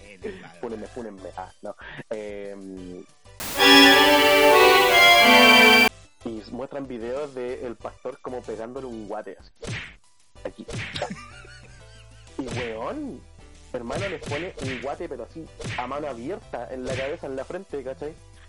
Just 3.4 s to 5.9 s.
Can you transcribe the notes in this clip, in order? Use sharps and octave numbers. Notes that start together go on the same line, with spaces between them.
C#4 G4 B4 G#5 G#6 A6
D4 G4 A4 D5
F#4 G4 B4
F4 D5 F5 G#6 C7
A3 B3 G6 D7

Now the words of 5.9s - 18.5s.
y muestran videos de el pastor como pegándole un guate así. Aquí. Y weón, hermano, les pone un guate, pero así, a mano abierta, en la cabeza, en la frente, ¿cachai?